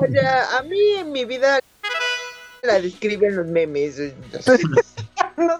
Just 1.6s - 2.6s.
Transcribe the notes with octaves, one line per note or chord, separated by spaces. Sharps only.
G#4
B4
E5
B4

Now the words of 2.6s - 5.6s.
la describen los memes. No